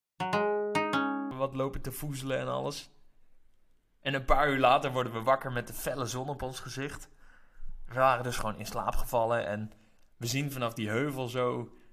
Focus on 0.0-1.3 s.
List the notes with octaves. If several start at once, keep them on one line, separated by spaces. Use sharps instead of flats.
F#3
G#3
D#4
C#4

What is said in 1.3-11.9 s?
wat lopen te voezelen en alles. En een paar uur later worden we wakker met de felle zon op ons gezicht. We waren dus gewoon in slaap gevallen en we zien vanaf die heuvel zo